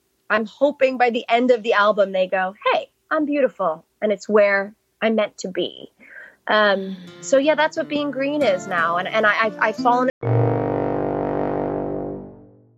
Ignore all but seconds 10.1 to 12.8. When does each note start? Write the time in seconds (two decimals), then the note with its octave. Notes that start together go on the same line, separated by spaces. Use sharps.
10.23 G1 A#2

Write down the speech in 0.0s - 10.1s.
I'm hoping by the end of the album they go, hey, I'm beautiful and it's where I'm meant to be. Um, so yeah, that's what being green is now, and and I, I've, I've fallen